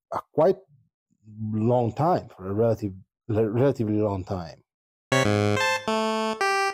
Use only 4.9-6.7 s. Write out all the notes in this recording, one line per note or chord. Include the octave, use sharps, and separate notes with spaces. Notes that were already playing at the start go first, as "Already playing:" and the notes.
C3 C#5 B6
G#2
C5 A5
A3
G4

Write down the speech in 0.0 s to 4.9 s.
a quite long time for a relative relatively long time